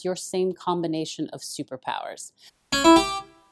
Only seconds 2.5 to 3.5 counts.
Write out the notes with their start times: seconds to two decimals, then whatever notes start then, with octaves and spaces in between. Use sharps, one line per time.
2.73 C#4
2.84 E4
2.96 G4